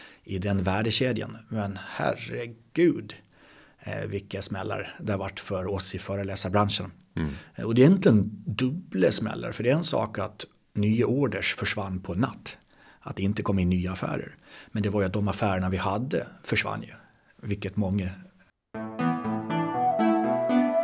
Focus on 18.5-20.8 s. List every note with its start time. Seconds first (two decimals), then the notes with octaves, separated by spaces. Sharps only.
18.74 A2
18.99 E3 B3
19.24 A2
19.50 E3 D4
19.74 B2 F#5
19.91 E5
19.99 A3 E4
20.08 F#5
20.24 B2 E5
20.49 B3 D4